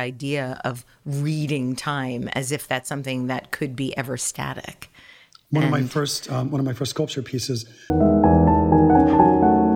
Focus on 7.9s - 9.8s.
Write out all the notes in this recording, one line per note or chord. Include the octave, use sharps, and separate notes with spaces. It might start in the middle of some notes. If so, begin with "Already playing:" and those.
Already playing: E2 D#3 F#5
G#3 E5
E2 G#5
E2 A5
D#3 G#5
F#5
C#4 G#5
A5
F#3 G#5
A3 F#5